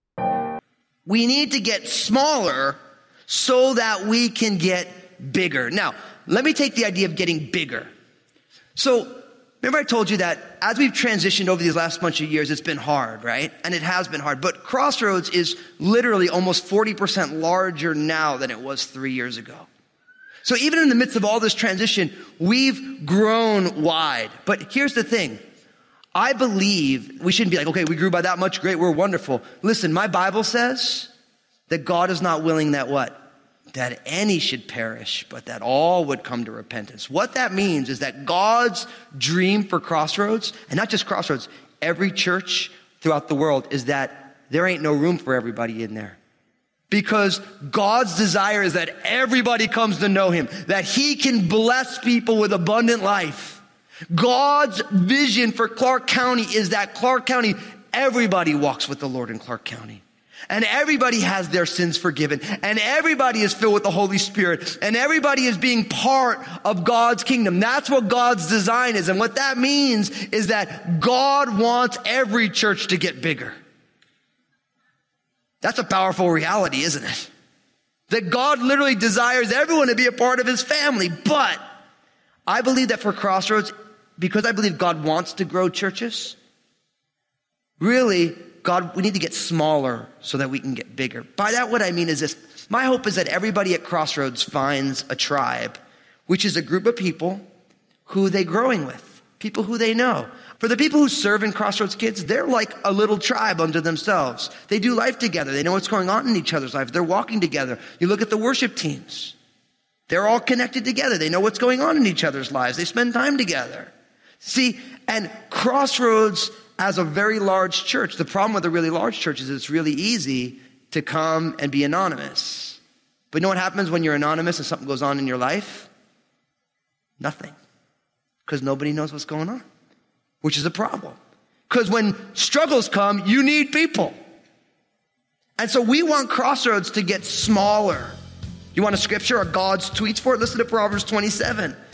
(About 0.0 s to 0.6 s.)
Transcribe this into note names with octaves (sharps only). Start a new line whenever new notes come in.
D#2 G5